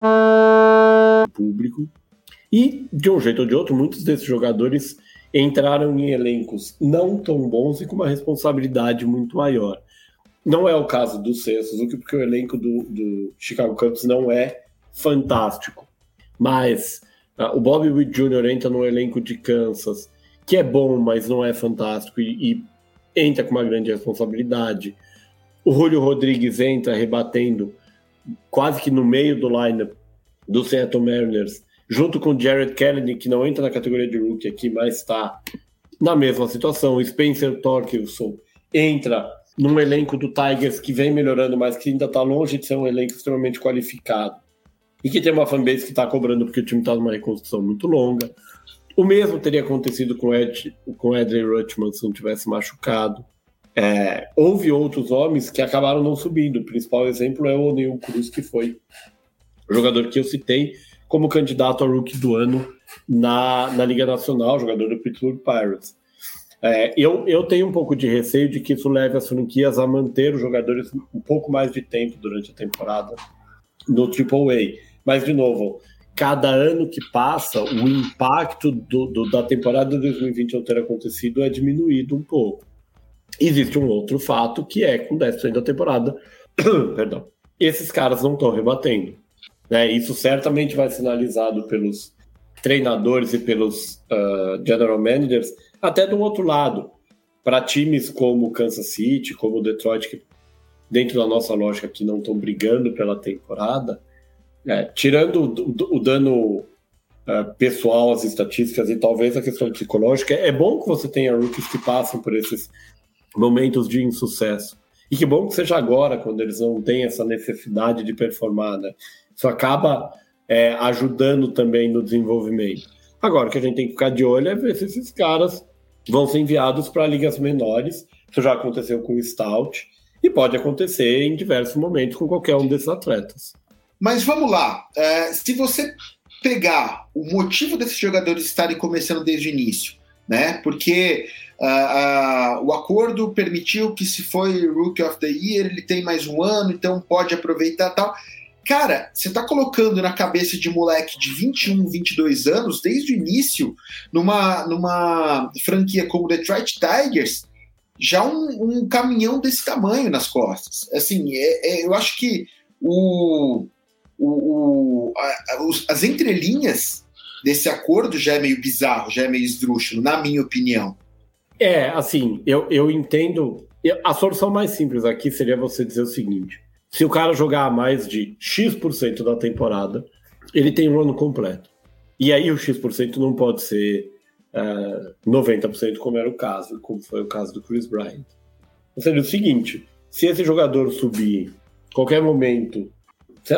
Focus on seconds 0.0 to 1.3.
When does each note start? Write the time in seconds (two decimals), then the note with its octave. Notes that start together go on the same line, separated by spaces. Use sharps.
0.03 A3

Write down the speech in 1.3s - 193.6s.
público. E, de um jeito ou de outro, muitos desses jogadores entraram em elencos não tão bons e com uma responsabilidade muito maior. Não é o caso do Seiya Suzuki, porque o elenco do, do Chicago Cubs não é fantástico. Mas uh, o Bobby Witt Jr. entra no elenco de Kansas, que é bom, mas não é fantástico e, e entra com uma grande responsabilidade. O Julio Rodrigues entra rebatendo quase que no meio do lineup do Seattle Mariners junto com Jared Kennedy, que não entra na categoria de rookie aqui, mas está na mesma situação. O Spencer Torkelson entra num elenco do Tigers que vem melhorando, mas que ainda está longe de ser um elenco extremamente qualificado. E que tem uma fanbase que está cobrando porque o time está numa reconstrução muito longa. O mesmo teria acontecido com Ed, com Adrian Rutschman se não tivesse machucado. É, houve outros homens que acabaram não subindo. O principal exemplo é o Neil Cruz, que foi o jogador que eu citei, como candidato a rookie do ano na, na Liga Nacional, jogador do Pittsburgh Pirates. É, eu, eu tenho um pouco de receio de que isso leve as franquias a manter os jogadores um pouco mais de tempo durante a temporada no AAA. Mas, de novo, cada ano que passa, o impacto do, do, da temporada de 2020 não ter acontecido é diminuído um pouco. Existe um outro fato que é com 10% da temporada, perdão, esses caras não estão rebatendo. Né? Isso certamente vai sinalizado pelos treinadores e pelos uh, general managers, até do outro lado, para times como Kansas City, como Detroit, que dentro da nossa lógica aqui não estão brigando pela temporada, é, tirando o, o dano uh, pessoal, as estatísticas e talvez a questão psicológica, é bom que você tenha rookies que passam por esses momentos de insucesso. E que bom que seja agora, quando eles não têm essa necessidade de performar, né? Isso acaba é, ajudando também no desenvolvimento. Agora, o que a gente tem que ficar de olho é ver se esses caras vão ser enviados para ligas menores. Isso já aconteceu com o Stout e pode acontecer em diversos momentos com qualquer um desses atletas. Mas vamos lá. É, se você pegar o motivo desses jogadores estarem começando desde o início, né? Porque Uh, uh, o acordo permitiu que se foi Rookie of the Year, ele tem mais um ano, então pode aproveitar tal. Cara, você está colocando na cabeça de moleque de 21, 22 anos, desde o início, numa, numa franquia como Detroit Tigers, já um, um caminhão desse tamanho nas costas. Assim, é, é, eu acho que o, o, o a, os, as entrelinhas desse acordo já é meio bizarro, já é meio esdrúxulo, na minha opinião. É, assim, eu, eu entendo. A solução mais simples aqui seria você dizer o seguinte: se o cara jogar mais de X% da temporada, ele tem um ano completo. E aí o X% não pode ser uh, é, 90%, como era o caso, como foi o caso do Chris Bryant. Ou seja, o seguinte: se esse jogador subir qualquer momento, sei